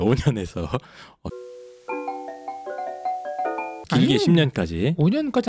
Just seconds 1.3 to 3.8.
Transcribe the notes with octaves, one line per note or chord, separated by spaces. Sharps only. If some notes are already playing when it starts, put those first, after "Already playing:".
Already playing: F#4 B4
D4 F#4 B4 A5
G5
E5
G5
F#4 C5 D5
F#5
E5
F#5
D5
F#5
E4 A4 C5 E5
A5